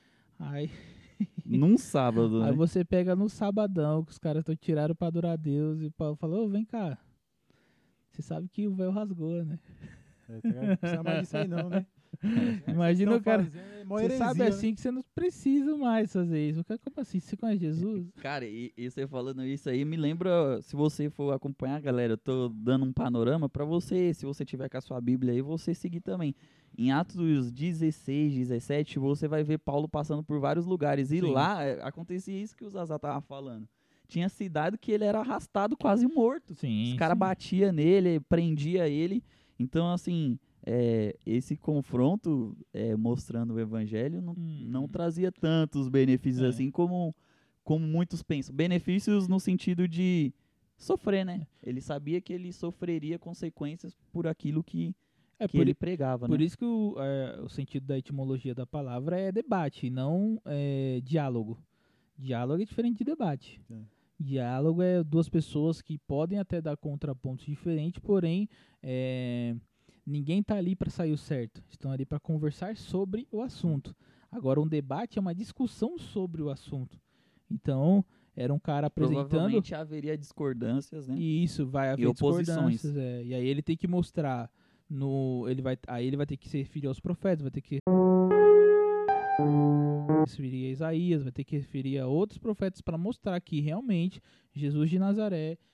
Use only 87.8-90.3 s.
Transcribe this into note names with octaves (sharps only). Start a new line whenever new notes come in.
F#3
G#4
G5
D3
D#3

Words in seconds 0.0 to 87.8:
Aí, Num sábado, né? aí você pega no sabadão que os caras estão tiraram pra adorar a Deus e Paulo falou, ô, vem cá. Você sabe que o véu rasgou, né? É, tá? Não precisa mais disso aí não, né? Imagina o cara- fazendo, mó Você heresia, sabe né? assim que você não precisa mais fazer isso. O cara, como assim? Você conhece Jesus? Cara, e, e você falando isso aí me lembra, se você for acompanhar, galera, eu tô dando um panorama pra você, se você tiver com a sua Bíblia aí, você seguir também. Em Atos 16, 17, você vai ver Paulo passando por vários lugares. E Sim. lá é, acontecia isso que o Zazá tava falando. Tinha cidade que ele era arrastado quase morto. Sim. Os caras batiam nele, prendia ele. Então, assim, é, esse confronto é, mostrando o evangelho não, Hum. não trazia tantos benefícios É. assim como, como muitos pensam. Benefícios no sentido de sofrer, né? Ele sabia que ele sofreria consequências por aquilo que, É que por, ele pregava, por né? isso que o, é, o sentido da etimologia da palavra é debate, não é, diálogo. Diálogo é diferente de debate. É. Diálogo é duas pessoas que podem até dar contrapontos diferentes, porém é, ninguém está ali para sair o certo. Estão ali para conversar sobre o assunto. Agora, um debate é uma discussão sobre o assunto. Então, era um cara apresentando. Provavelmente haveria discordâncias, né? E isso vai haver oposições. discordâncias, é. E aí ele tem que mostrar no ele vai aí ele vai ter que se referir aos profetas, vai ter que